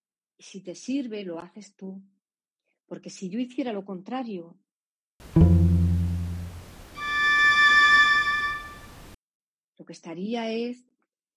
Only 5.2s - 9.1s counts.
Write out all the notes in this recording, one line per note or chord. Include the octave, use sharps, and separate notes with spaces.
F2 E3
D6 A6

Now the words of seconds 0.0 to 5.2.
Y si te sirve, lo haces tú. Porque si yo hiciera lo contrario,